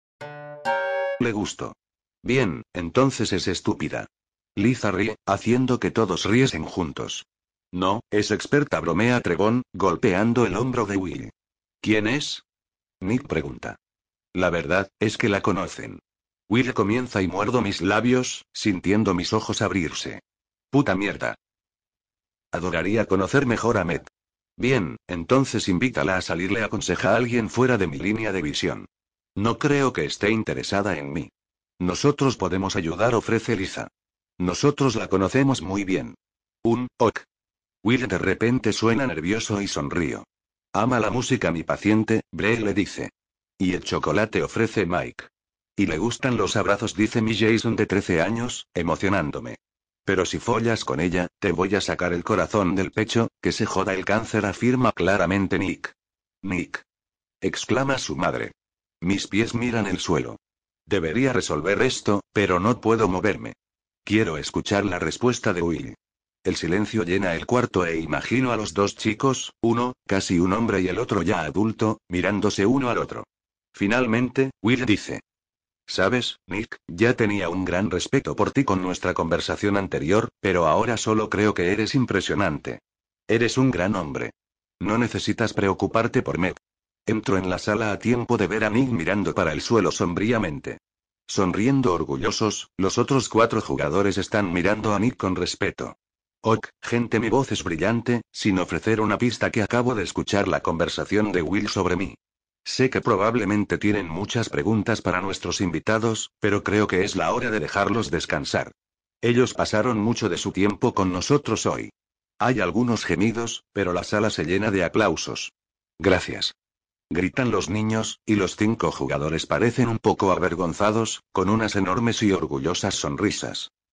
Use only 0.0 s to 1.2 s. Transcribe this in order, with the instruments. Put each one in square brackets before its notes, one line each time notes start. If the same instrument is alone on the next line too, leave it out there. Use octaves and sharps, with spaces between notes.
[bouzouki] D3
[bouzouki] G4 A#4 E5 [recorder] C#5